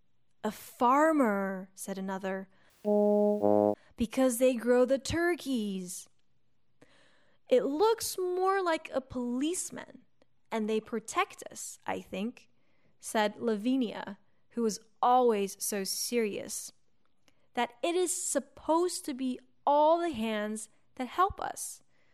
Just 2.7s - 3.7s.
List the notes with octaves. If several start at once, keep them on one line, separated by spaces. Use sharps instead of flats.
G#3
G#2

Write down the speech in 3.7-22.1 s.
because they grow the turkeys. It looks more like a policeman, and they protect us, I think, said Lavinia, who was always so serious that it is supposed to be all the hands that help us,